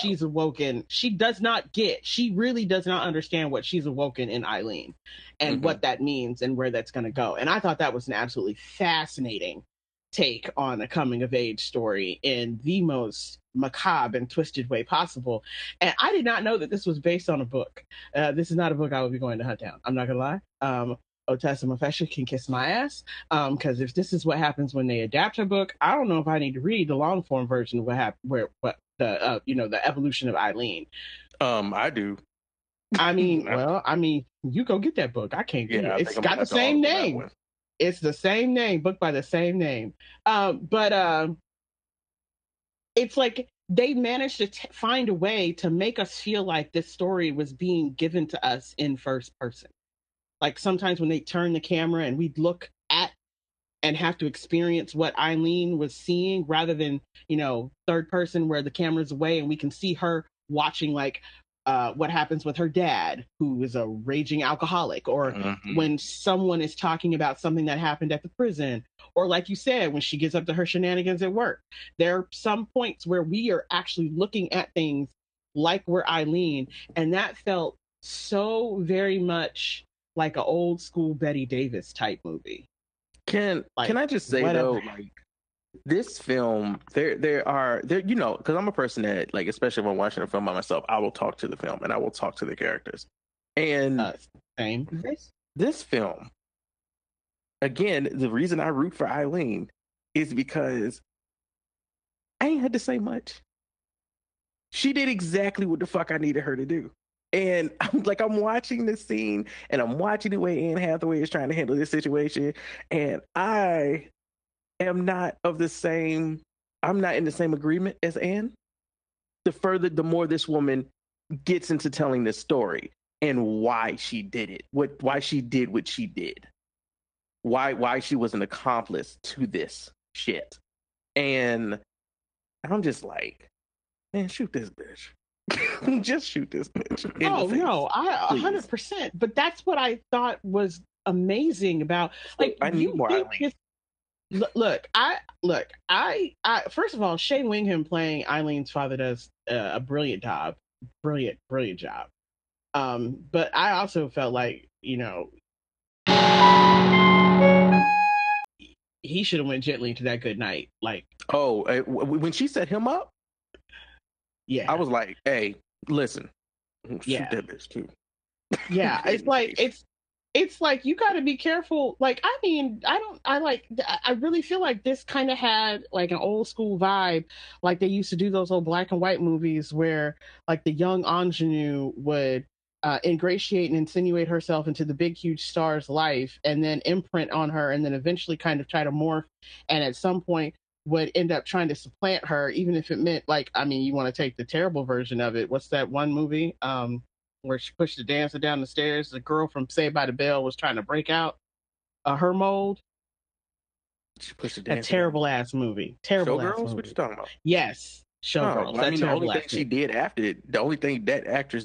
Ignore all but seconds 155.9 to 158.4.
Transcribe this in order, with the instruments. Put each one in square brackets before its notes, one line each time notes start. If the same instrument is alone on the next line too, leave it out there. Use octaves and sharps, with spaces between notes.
[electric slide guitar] F#3 D4 G#4
[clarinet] B5
C6
C#5
G#5